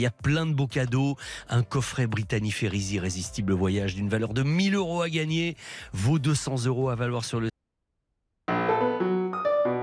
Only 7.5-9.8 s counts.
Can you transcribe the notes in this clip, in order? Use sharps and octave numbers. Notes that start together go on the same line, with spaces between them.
A#1
A4
B3
F#3
D#6
D5
B2